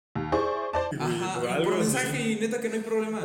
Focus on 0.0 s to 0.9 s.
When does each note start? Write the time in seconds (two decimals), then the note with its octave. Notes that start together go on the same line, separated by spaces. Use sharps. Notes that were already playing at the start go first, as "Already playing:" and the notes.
0.15 D#2
0.32 E4 G#4 C5 D5 C#6
0.73 C5 D5 A5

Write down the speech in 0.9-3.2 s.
güey, Ajá, por y algo por así. mensaje y neta que no hay problema.